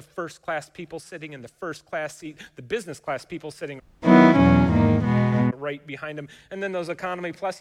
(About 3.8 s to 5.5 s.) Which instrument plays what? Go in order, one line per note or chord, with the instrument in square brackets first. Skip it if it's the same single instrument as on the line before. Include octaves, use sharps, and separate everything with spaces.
[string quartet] D#3 F#3 B3 E4
E2 B2 F#3 C#4
G#2 D#3 A#3
B2 G#3 B3